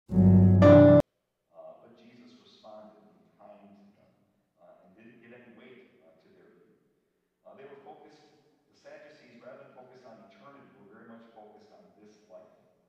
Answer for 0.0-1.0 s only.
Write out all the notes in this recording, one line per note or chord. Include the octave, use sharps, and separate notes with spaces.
G1 F#3
C3 E3 D4